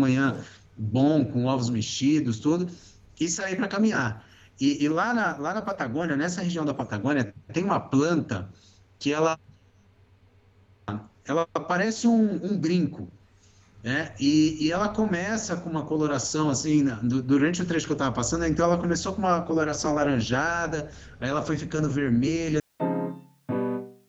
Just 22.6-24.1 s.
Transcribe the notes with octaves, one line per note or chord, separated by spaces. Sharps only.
C#3 F3 G#3 C4 D#4 A5
B2 G3 B3